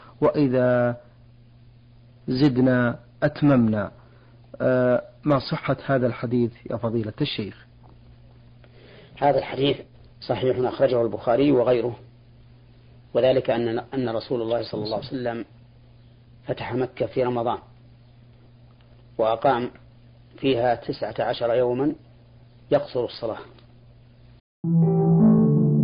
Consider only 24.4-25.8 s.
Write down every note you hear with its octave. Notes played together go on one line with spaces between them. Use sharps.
E3
G4
E3
A3
D3
F3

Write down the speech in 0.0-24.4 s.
وإذا زدنا أتممنا. آه، ما صحة هذا الحديث يا فضيلة الشيخ؟ هذا الحديث صحيح أخرجه البخاري وغيره. وذلك أن أن رسول الله صلى الله عليه وسلم فتح مكة في رمضان وأقام فيها تسعة عشر يوما يقصر الصلاة.